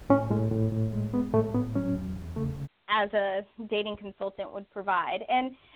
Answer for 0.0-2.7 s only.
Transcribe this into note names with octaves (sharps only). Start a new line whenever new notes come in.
A2 C#4
A2 G#3
A2
A2
G#3
G#3 B3
A2 A3
A2 B3
F#3 C#4
E2
E2
C#3 A3